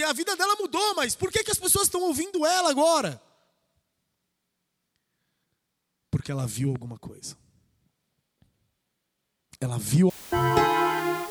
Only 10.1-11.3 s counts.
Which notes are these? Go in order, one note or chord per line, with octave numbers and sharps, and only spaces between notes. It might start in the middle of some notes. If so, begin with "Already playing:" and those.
F#2 C3 F4 A4 B5 G6
D#3 G#4